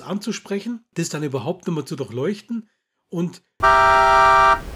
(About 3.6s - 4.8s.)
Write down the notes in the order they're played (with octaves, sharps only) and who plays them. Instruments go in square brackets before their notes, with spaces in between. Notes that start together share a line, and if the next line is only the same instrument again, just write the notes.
[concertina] G4 E5 G5 A#5 D6 F6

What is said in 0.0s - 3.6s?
anzusprechen, das dann überhaupt nicht mehr zu durchleuchten und